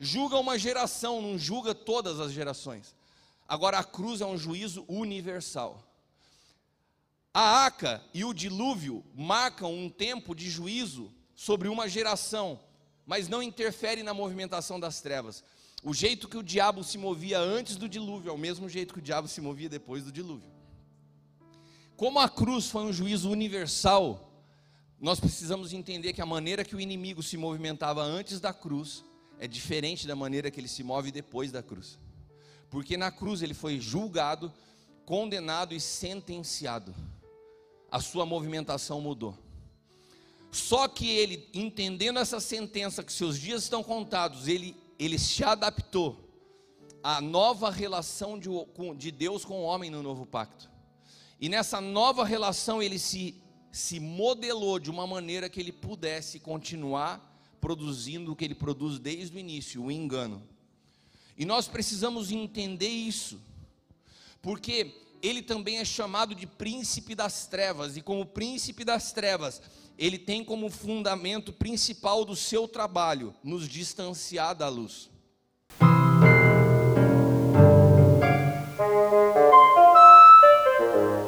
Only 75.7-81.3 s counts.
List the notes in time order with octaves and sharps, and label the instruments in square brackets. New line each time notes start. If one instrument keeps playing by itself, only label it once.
[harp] C3 E3 C6 D#6 E6
E1 C3 G#3 F#4 F#6 C7
G3 A#3 C#4
G2 D3 G3
C#3
C#5 F5 F#5 D6
[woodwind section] G#3
G#3
D3
C6
F4
E6
D5
C5
A#2
G#2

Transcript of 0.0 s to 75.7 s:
Julga uma geração, não julga todas as gerações. Agora a cruz é um juízo universal. A arca e o dilúvio marcam um tempo de juízo sobre uma geração, mas não interfere na movimentação das trevas. O jeito que o diabo se movia antes do dilúvio é o mesmo jeito que o diabo se movia depois do dilúvio. Como a cruz foi um juízo universal, nós precisamos entender que a maneira que o inimigo se movimentava antes da cruz é diferente da maneira que ele se move depois da cruz. Porque na cruz ele foi julgado, condenado e sentenciado. A sua movimentação mudou. Só que ele, entendendo essa sentença, que seus dias estão contados, ele ele se adaptou à nova relação de, de Deus com o homem no novo pacto. E nessa nova relação ele se, se modelou de uma maneira que ele pudesse continuar produzindo o que ele produz desde o início, o engano. E nós precisamos entender isso, porque ele também é chamado de príncipe das trevas, e como príncipe das trevas, ele tem como fundamento principal do seu trabalho nos distanciar da luz.